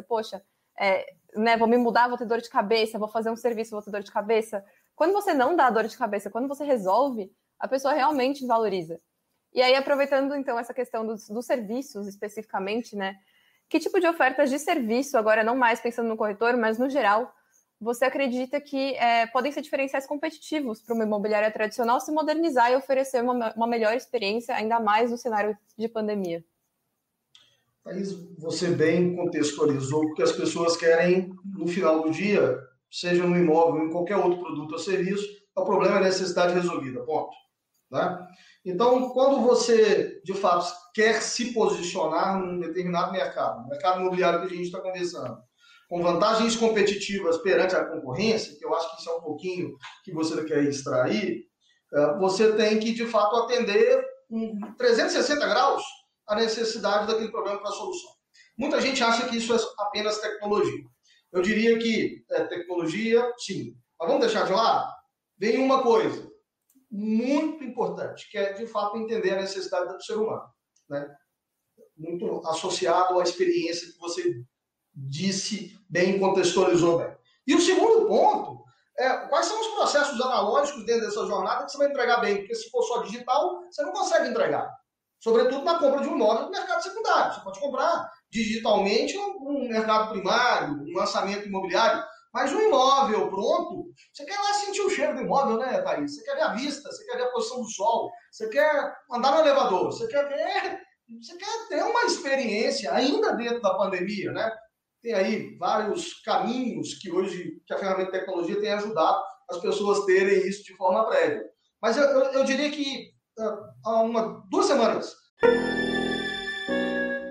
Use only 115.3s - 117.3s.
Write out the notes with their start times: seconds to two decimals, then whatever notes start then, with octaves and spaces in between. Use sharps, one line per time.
115.43 E1 G4 A#4 B4 A6
116.68 B1 C#5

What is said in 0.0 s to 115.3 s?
poxa, é, né, vou me mudar, vou ter dor de cabeça, vou fazer um serviço, vou ter dor de cabeça. Quando você não dá dor de cabeça, quando você resolve, a pessoa realmente valoriza. E aí, aproveitando então essa questão dos, dos serviços especificamente, né? Que tipo de ofertas de serviço, agora não mais pensando no corretor, mas no geral, você acredita que é, podem ser diferenciais competitivos para uma imobiliária tradicional se modernizar e oferecer uma, uma melhor experiência, ainda mais no cenário de pandemia? Thaís, você bem contextualizou que as pessoas querem no final do dia, seja no imóvel, em qualquer outro produto ou serviço, o problema é a necessidade resolvida, ponto. Né? Então, quando você, de fato, quer se posicionar num determinado mercado, no mercado imobiliário que a gente está conversando, com vantagens competitivas perante a concorrência, que eu acho que isso é um pouquinho que você quer extrair, é, você tem que, de fato, atender em 360 graus a necessidade daquele problema para a solução. Muita gente acha que isso é apenas tecnologia. Eu diria que é tecnologia, sim. Mas vamos deixar de lado? Vem uma coisa, muito importante, que é, de fato, entender a necessidade do ser humano. Né? Muito associado à experiência que você disse bem, contextualizou bem. E o segundo ponto é, quais são os processos analógicos dentro dessa jornada que você vai entregar bem? Porque se for só digital, você não consegue entregar. Sobretudo na compra de um imóvel no mercado secundário. Você pode comprar digitalmente no mercado primário, um lançamento imobiliário, mas um imóvel pronto, você quer lá sentir o cheiro do imóvel, né, Thaís? Você quer ver a vista, você quer ver a posição do sol, você quer andar no elevador, você quer ver, você quer ter uma experiência ainda dentro da pandemia, né? Tem aí vários caminhos que hoje que a ferramenta de tecnologia tem ajudado as pessoas terem isso de forma prévia. Mas eu, eu, eu diria que há uma, duas semanas